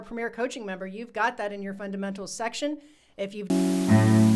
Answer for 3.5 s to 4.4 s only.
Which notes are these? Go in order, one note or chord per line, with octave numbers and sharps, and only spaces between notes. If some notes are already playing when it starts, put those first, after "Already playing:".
Already playing: F#3 C#4 E4
A2